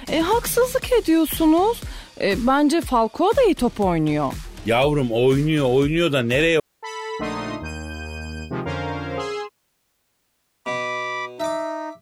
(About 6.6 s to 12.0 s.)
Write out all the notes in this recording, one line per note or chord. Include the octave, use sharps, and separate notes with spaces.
A4 B5 B6
A#1 D3 A3 D#4 C6 D#6
D#2 G6 D#7
C3 D#3 F3 G#3
F2 D3 C#4 A#4 C5 F5
G#4 C6 E6
B2 B5 D6
D#4 E5 D6